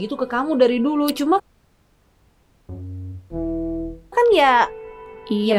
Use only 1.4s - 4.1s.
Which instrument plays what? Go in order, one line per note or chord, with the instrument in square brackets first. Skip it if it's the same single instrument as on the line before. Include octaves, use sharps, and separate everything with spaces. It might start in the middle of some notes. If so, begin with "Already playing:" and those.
[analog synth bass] F#2
[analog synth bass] E1 [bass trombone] E3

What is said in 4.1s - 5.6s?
kan ya ya